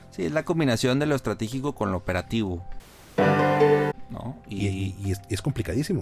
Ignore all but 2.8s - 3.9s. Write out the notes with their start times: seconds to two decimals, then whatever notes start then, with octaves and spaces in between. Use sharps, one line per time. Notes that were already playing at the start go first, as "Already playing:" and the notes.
3.18 G2 D3 G3 D4 B4
3.39 C5
3.60 A4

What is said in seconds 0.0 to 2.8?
Sí, es la combinación de lo estratégico con lo operativo,